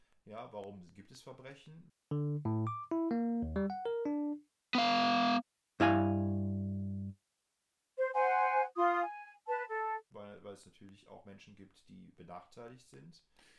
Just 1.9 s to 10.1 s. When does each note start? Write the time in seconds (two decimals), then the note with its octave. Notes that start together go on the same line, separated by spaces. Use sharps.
2.11 D3
2.45 A2
2.67 D6
2.91 E4
3.11 A#3
3.42 D#2
3.56 G3
3.70 F#5
3.86 A#4
4.05 D4
4.75 B3 F5
5.80 G2 E4 F5 G#5
7.98 C5
8.14 C5 F#5 G#5
8.77 F4 C6 D#6
9.03 G#5
9.47 B4 A5
9.69 A4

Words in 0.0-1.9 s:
Ja, warum gibt es Verbrechen?